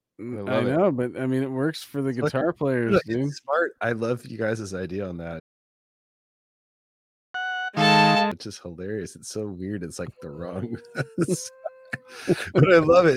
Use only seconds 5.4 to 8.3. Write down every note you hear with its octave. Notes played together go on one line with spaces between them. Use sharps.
F#5
D#3 G#3 A4 F5 A5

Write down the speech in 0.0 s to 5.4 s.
Mm, I I, love it. know, but I mean, it works for the It's like- guitar players, Look, dude. it's smart. I love you guys' idea on that.